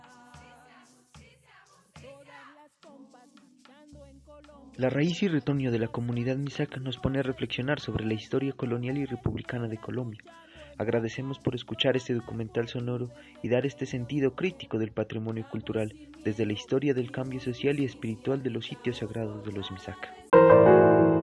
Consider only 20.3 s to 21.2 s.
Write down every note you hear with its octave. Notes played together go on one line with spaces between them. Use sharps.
E3 A#4 C5
A2 C5 D5
A3 F#4 G#4
A2
E3